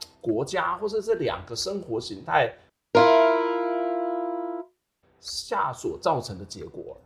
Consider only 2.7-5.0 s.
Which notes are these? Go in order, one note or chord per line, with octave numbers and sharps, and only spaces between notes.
E4 F4 A#4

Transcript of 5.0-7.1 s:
下所造成的结果。